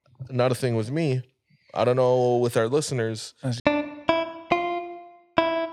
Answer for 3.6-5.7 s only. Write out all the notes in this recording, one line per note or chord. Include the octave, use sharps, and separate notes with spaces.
D4
E4
F4
E4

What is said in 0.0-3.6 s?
Not a thing with me. I don't know with our listeners,